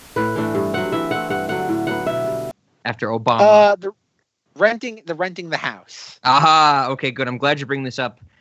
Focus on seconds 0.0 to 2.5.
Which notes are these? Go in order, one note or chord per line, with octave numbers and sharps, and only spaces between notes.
A2 B4
E3 A3 D4
G2
F#3 C4 F#5
E3 E5
A3 C4 F#5
G2 F#5
D3 F#3 F#5
A2
F#3 B3 F#5
B2 E5
G3 D4